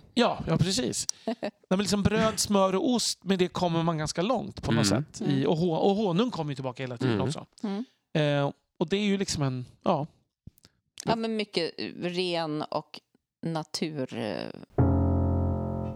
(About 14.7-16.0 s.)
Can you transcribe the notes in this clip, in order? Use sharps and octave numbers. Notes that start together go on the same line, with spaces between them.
F1 F2 C#4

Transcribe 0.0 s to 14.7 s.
ja, ja precis. Nej, men liksom bröd, smör och ost, med det kommer man ganska långt på något Mm. sätt. I, och, och honung kommer ju tillbaka hela tiden Mm. också. Mm. Eh, och det är ju liksom en, ja, Ja, men mycket ren och naturnära